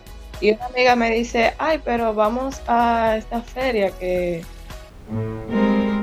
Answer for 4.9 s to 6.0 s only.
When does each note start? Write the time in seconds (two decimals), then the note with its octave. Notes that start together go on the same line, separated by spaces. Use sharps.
5.08 A2
5.51 G3 G#3 C4 A#4